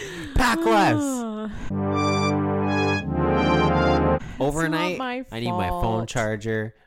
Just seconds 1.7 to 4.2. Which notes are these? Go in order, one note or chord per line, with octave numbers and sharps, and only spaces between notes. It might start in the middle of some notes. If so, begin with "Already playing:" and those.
Already playing: G2 D3 G3
D6
G#5
D#2 D3 F3 G#3 C4
G5
F5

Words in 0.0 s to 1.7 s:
Pack less.